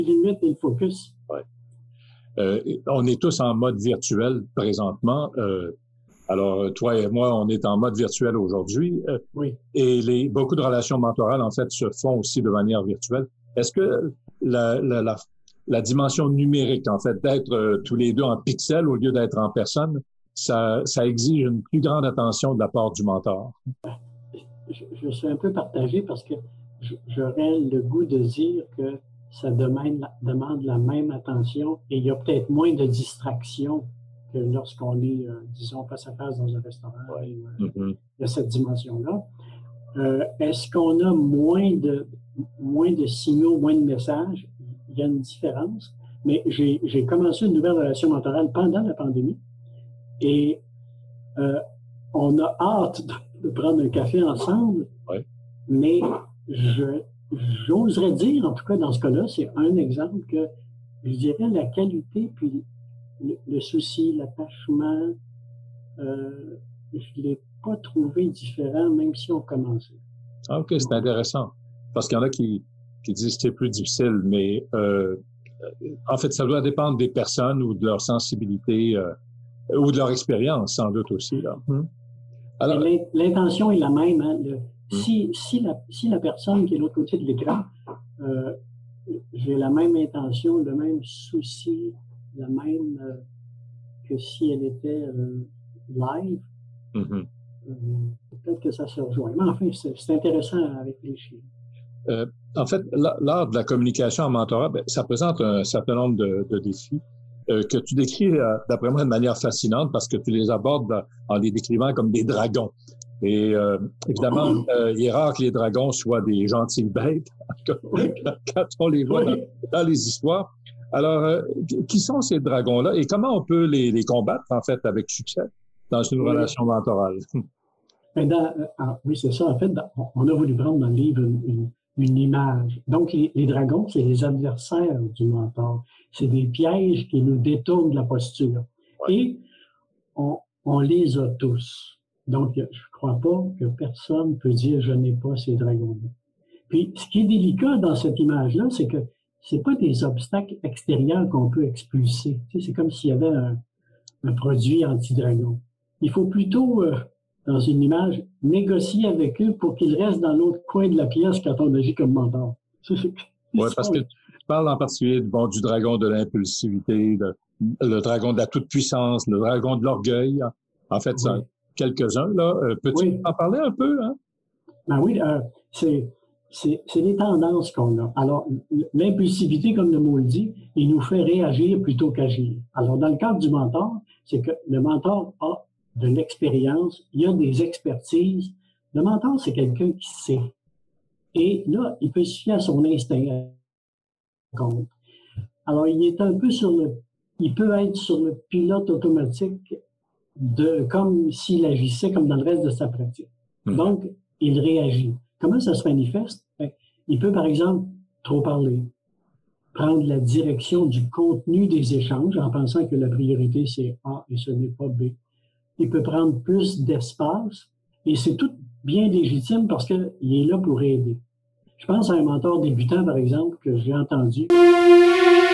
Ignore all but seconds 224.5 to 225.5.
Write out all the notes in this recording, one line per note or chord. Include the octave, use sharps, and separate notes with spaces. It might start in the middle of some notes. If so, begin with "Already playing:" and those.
Already playing: F4
F#4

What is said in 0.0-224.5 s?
limites et le focus? Ouais. Euh, on est tous en mode virtuel présentement. Euh, alors, toi et moi, on est en mode virtuel aujourd'hui. Euh, oui. Et les, beaucoup de relations mentorales, en fait, se font aussi de manière virtuelle. Est-ce que la, la, la, la, dimension numérique, en fait, d'être euh, tous les deux en pixels au lieu d'être en personne, ça, ça exige une plus grande attention de la part du mentor? Je, je suis un peu partagé parce que j'aurais le goût de dire que ça demande, demande la même attention et il y a peut-être moins de distractions que lorsqu'on est, euh, disons, face à face dans un restaurant. Euh, mm-hmm. Il y a cette dimension-là. Euh, est-ce qu'on a moins de, moins de signaux, moins de messages? Il y a une différence. Mais j'ai commencé une nouvelle relation mentorale pendant la pandémie et on a hâte de, prendre un café ensemble. Mais je, j'oserais dire, en tout cas dans ce cas-là, c'est un exemple que je dirais la qualité puis le, souci, l'attachement, euh, je ne l'ai pas trouvé différent, même si on commençait. Ah, OK, c'est intéressant. Parce qu'il y en a qui, qui disent que c'est plus difficile, mais euh, en fait, ça doit dépendre des personnes ou de leur sensibilité. Euh, ou de leur expérience, sans doute aussi. Là. Hmm. L'intention est la même. Hein, hmm. si, si, la, si la personne qui est de l'autre côté de l'écran, euh, j'ai la même intention, le même souci, la même euh, que si elle était euh, live, mm-hmm. peut-être que ça se rejoint. Mais enfin, c'est intéressant à réfléchir. en fait, l'art de la communication en mentorat, ben, ça présente un certain nombre de défis. Euh, que tu décris, euh, d'après moi, de manière fascinante parce que tu les abordes en les décrivant comme des dragons. Et euh, évidemment, il est rare que les dragons soient des gentilles bêtes quand on les voit dans, les histoires. Alors, qui sont ces dragons-là et comment on peut les, les, combattre, en fait, avec succès dans une relation mentorale? Ben, ah, oui, c'est ça. En fait, on a voulu prendre dans le livre une, une image. Donc, les, dragons, c'est les adversaires du mentor. C'est des pièges qui nous détournent de la posture. Et on, on, les a tous. Donc, je ne crois pas que personne peut dire je n'ai pas ces dragons-là. Puis, ce qui est délicat dans cette image-là, c'est que c'est pas des obstacles extérieurs qu'on peut expulser. Tu sais, c'est comme s'il y avait un, un produit anti-dragon. Il faut plutôt euh, dans une image, négocier avec eux pour qu'ils restent dans l'autre coin de la pièce quand on agit comme mentor. Oui, parce que tu parles en particulier bon, du dragon de l'impulsivité, le dragon de la toute-puissance, le dragon de l'orgueil. En fait, quelques-uns, là. Euh, peux-tu en parler un peu? Hein? Ben oui, euh, c'est c'est les tendances qu'on a. Alors, l'impulsivité, comme le mot le dit, il nous fait réagir plutôt qu'agir. Alors, dans le cadre du mentor, c'est que le mentor a de l'expérience, il y a des expertises. Le mentor, c'est quelqu'un qui sait. Et là, il peut se fier à son instinct. Alors, il est un peu sur le, il peut être sur le pilote automatique de, comme s'il agissait comme dans le reste de sa pratique. Hmm. Donc, il réagit. Comment ça se manifeste? Ben, il peut, par exemple, trop parler, prendre la direction du contenu des échanges en pensant que la priorité, c'est A et ce n'est pas B il peut prendre plus d'espace et c'est tout bien légitime parce qu'il est là pour aider. Je pense à un mentor débutant, par exemple, que j'ai entendu